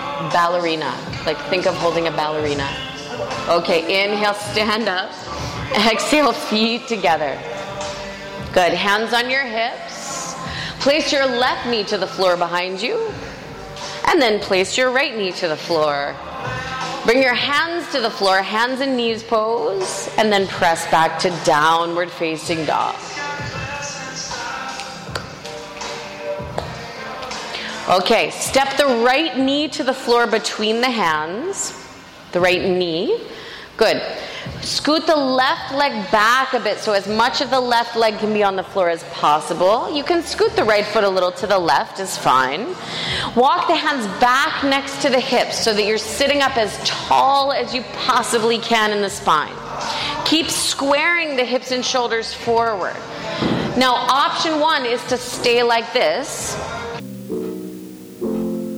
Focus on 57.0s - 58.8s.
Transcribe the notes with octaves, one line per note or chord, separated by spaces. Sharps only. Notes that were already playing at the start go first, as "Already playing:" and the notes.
Already playing: B2 G3 C4
F#3 A#3 D#4 F#4 A4
F3 A3 C4